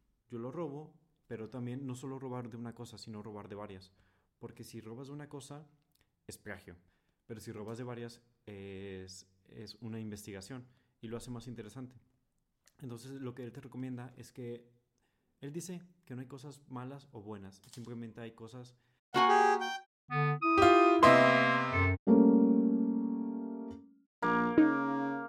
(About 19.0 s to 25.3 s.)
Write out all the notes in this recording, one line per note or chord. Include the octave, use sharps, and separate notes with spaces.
A#3 F#4 F#5 G#5
G4 G#4
G5
D3 B3
E4 D#6
F4 G4
C3 A#3 B3 D#5 E5 C6
F#2 A4
G3 A3 A#3 C#4
A#1 A#3
C#3 D#4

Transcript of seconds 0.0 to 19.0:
yo lo robo, pero también no solo robar de una cosa, sino robar de varias. Porque si robas de una cosa, es plagio pero si robas de varias es, es una investigación y lo hace más interesante. Entonces lo que él te recomienda es que él dice que no hay cosas malas o buenas, simplemente hay cosas